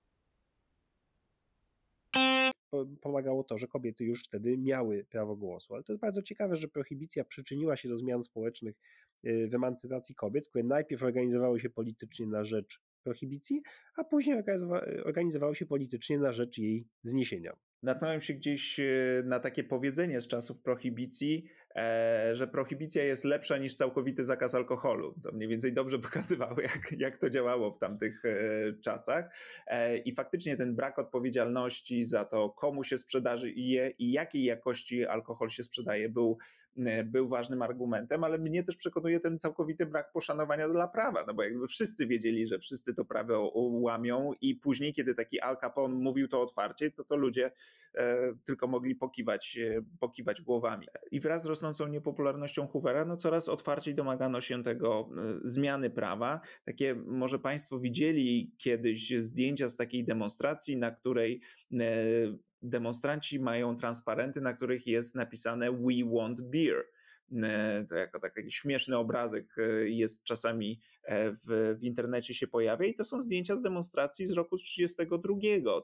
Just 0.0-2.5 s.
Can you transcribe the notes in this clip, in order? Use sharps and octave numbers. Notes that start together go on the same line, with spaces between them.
C4